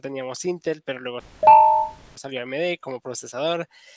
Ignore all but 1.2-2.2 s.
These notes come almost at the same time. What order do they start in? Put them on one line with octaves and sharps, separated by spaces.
D#5 A5 A#5